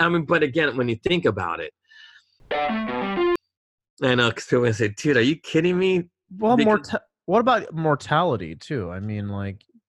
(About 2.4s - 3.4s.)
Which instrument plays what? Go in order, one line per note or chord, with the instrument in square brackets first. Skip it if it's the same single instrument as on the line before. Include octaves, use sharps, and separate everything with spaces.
[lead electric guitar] D5 F#5
A3
B2
G3
F4